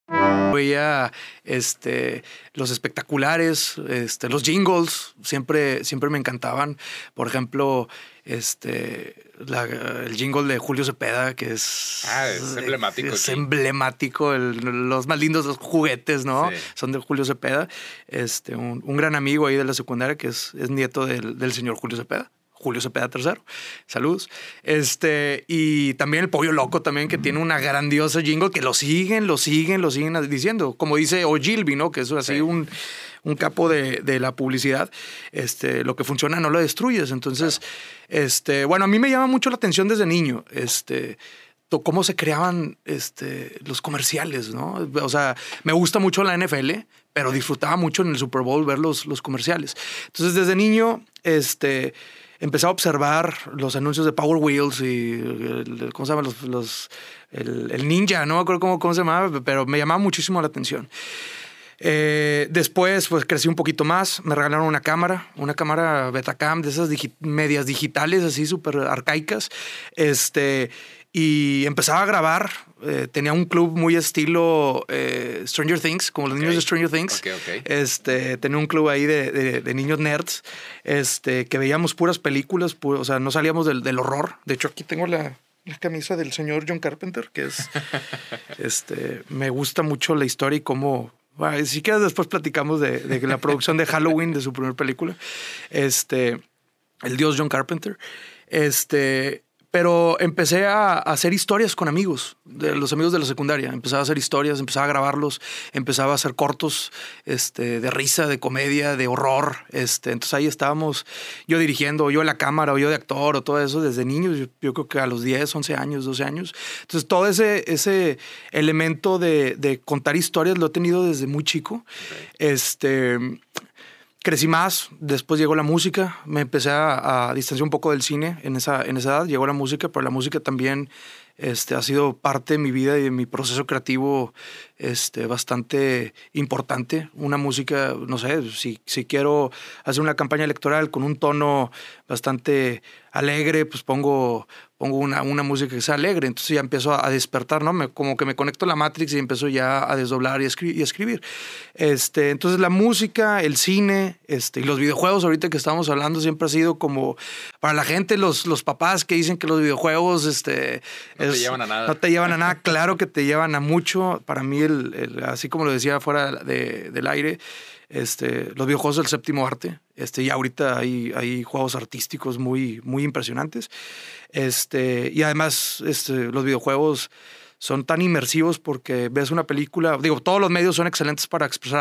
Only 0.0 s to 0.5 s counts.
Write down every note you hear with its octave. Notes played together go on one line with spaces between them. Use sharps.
G2 E3 G3 E4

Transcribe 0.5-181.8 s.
veía este, los espectaculares, este, los jingles, siempre, siempre me encantaban. Por ejemplo, este, el jingle de Julio Cepeda, que es, ah, es emblemático. Es emblemático, los más lindos los juguetes, ¿no? Son de Julio Cepeda. Este, un, gran amigo ahí de la secundaria que es, es nieto del, del señor Julio Cepeda. Julio Cepeda III. Saludos. Este, y también el Pollo Loco también, que tiene una grandiosa jingle que lo siguen, lo siguen, lo siguen diciendo. Como dice Ogilvy, ¿no? Que es así un, un, capo de, de, la publicidad. Este, lo que funciona no lo destruyes. Entonces, este, bueno, a mí me llama mucho la atención desde niño. Este, cómo se creaban este, los comerciales, ¿no? O sea, me gusta mucho la NFL, pero disfrutaba mucho en el Super Bowl ver los, los comerciales. Entonces, desde niño, este, empecé a observar los anuncios de Power Wheels y el, ¿cómo se llama? Los, el, ninja, no me acuerdo cómo, cómo se llamaba, pero me llamaba muchísimo la atención. Eh, después, pues crecí un poquito más. Me regalaron una cámara, una cámara Betacam de esas medias digitales, así súper arcaicas. Este, y empezaba a grabar. Eh, tenía un club muy estilo eh, Stranger Things, como los niños de Stranger Things. Este, tenía un club ahí de, niños nerds este, que veíamos puras películas, o sea, no salíamos del, del horror. De hecho, aquí tengo la, la camisa del señor John Carpenter, que es, este, me gusta mucho la historia y cómo, bueno, si quieres después platicamos de, de, la producción de Halloween de su primera película, este, el dios John Carpenter, este, pero empecé a, hacer historias con amigos, de los amigos de la secundaria. Empezaba a hacer historias, empezaba a grabarlos, empezaba a hacer cortos este, de risa, de comedia, de horror. Este, entonces ahí estábamos yo dirigiendo, o yo en la cámara, o yo de actor, o todo eso desde niños. Yo, creo que a los 10, 11 años, 12 años. Entonces todo ese, ese elemento de, de contar historias lo he tenido desde muy chico. Este crecí más, después llegó la música, me empecé a, distanciar un poco del cine en esa, en esa edad, llegó la música, pero la música también este, ha sido parte de mi vida y de mi proceso creativo este, bastante importante. Una música, no sé, si, si quiero hacer una campaña electoral con un tono bastante alegre, pues pongo, pongo una, una música que sea alegre. Entonces ya empiezo a, despertar, ¿no? Me, como que me conecto a la Matrix y empiezo ya a desdoblar y, y escribir. Este, entonces la música, el cine este, y los videojuegos, ahorita que estamos hablando, siempre ha sido como para la gente, los, los papás que dicen que los videojuegos este, no te llevan a nada. No te llevan a nada, claro que te llevan a mucho. Para mí, el, así como lo decía fuera de, del aire, este, los videojuegos del séptimo arte. Este, y ahorita hay, hay juegos artísticos muy, muy impresionantes. Este, y además, este, los videojuegos son tan inmersivos porque ves una película, digo, todos los medios son excelentes para expresar